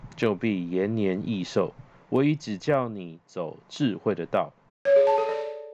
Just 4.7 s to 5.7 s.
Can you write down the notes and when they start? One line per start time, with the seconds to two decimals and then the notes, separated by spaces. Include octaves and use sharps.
4.85 C#5
4.96 G#4
5.07 A5
5.18 A4
5.29 D5